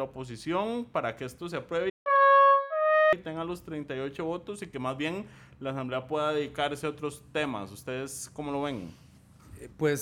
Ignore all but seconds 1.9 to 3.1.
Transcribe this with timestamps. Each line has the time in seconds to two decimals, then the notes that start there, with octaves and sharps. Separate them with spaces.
2.07 C#5
2.73 D#5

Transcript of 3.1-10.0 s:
y tenga los 38 votos y que más bien la Asamblea pueda dedicarse a otros temas. ¿Ustedes cómo lo ven? Eh, pues